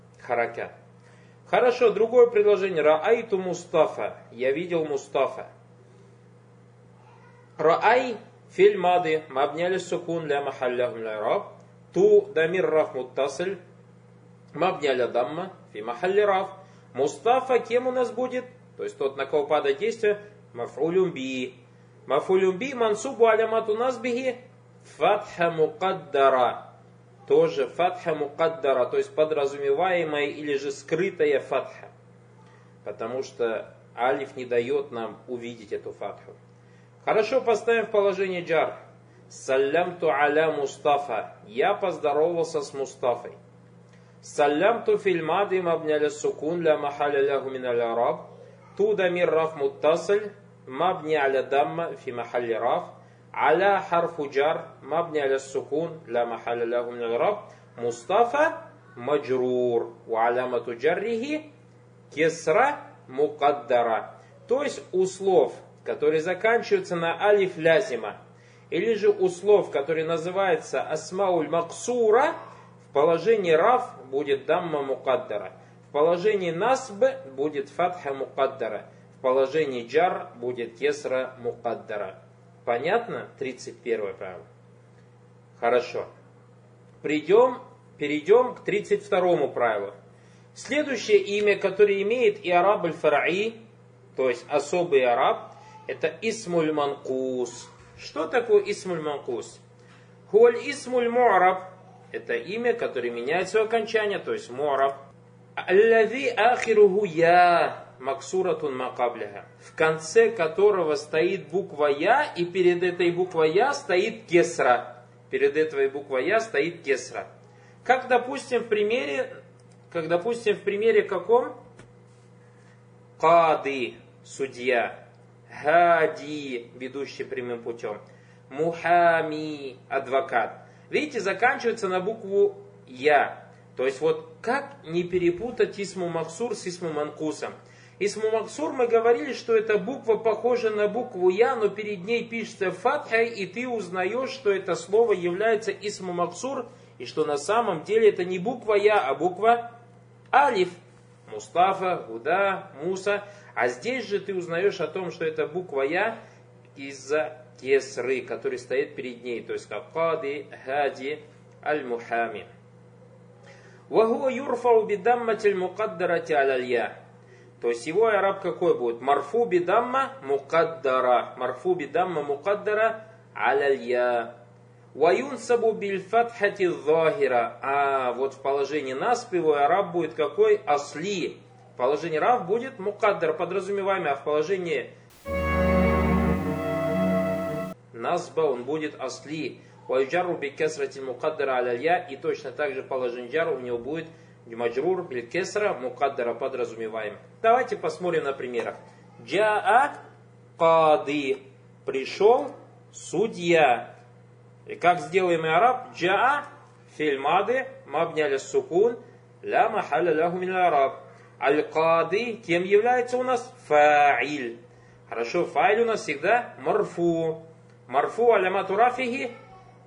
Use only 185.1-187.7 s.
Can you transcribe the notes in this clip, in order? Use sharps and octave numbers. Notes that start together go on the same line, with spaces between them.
D#2 D#3 F#3 C#5
F#2 D#3 F#3 E5